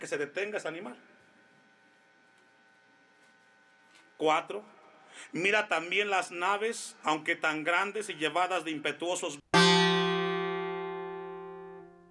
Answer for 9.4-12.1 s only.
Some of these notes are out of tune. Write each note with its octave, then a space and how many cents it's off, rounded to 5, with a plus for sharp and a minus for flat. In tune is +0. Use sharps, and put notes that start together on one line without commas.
F3 +0 G4 -25